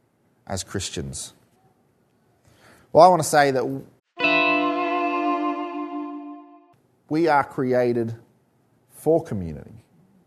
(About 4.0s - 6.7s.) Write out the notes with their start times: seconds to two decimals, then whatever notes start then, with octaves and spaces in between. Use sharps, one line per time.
4.20 D4 F4 B4 E5